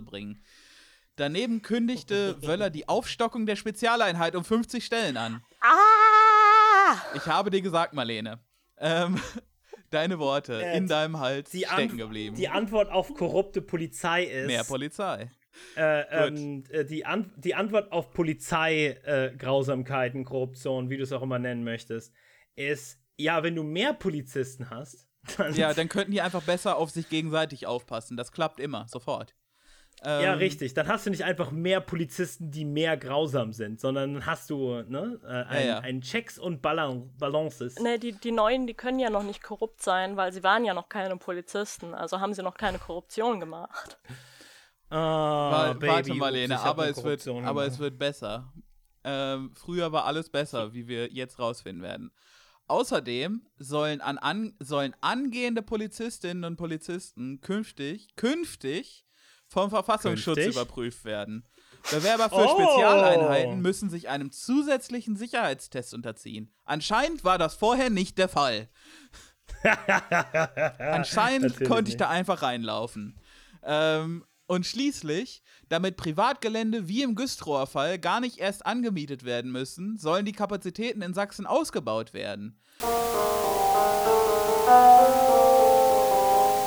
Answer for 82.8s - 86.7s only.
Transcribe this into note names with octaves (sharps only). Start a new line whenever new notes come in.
A#3
G#3
G3
G#3
A3
G#3
A3
B3
C4
A#3
A3
G#3
G3
G#3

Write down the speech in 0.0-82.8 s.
bringen. Daneben kündigte Wöller die Aufstockung der Spezialeinheit um 50 Stellen an. Ah! Ich habe dir gesagt, Marlene. Ähm, Deine Worte Äh, in deinem Hals Die, stecken geblieben. die Antwort auf korrupte Polizei ist. Mehr Polizei. äh, ähm, äh, die, An die Antwort auf Polizei-Grausamkeiten, äh, Korruption, wie du es auch immer nennen möchtest, ist, ja, wenn du mehr Polizisten hast, dann. Ja, dann könnten die einfach besser auf sich gegenseitig aufpassen. Das klappt immer, sofort. Ähm, Ja, richtig. Dann hast du nicht einfach mehr Polizisten, die mehr grausam sind, sondern dann hast du ne, äh, ein, ja. ein Checks und Balan Balances. Ne, die, die Neuen, die können ja noch nicht korrupt sein, weil sie waren ja noch keine Polizisten. Also haben sie noch keine Korruption gemacht. Ah, Wa- Baby, Warte, hab aber es, wird, aber es wird besser. Ähm, früher war alles besser, wie wir jetzt rausfinden werden. Außerdem sollen, an, an, sollen angehende Polizistinnen und Polizisten künftig, künftig vom Verfassungsschutz Künftig? überprüft werden. Bewerber für Oh! Spezialeinheiten müssen sich einem zusätzlichen Sicherheitstest unterziehen. Anscheinend war das vorher nicht der Fall. Anscheinend Natürlich konnte ich nicht. da einfach reinlaufen. Ähm, und schließlich, damit Privatgelände wie im Güstrower Fall gar nicht erst angemietet werden müssen, sollen die Kapazitäten in Sachsen ausgebaut werden.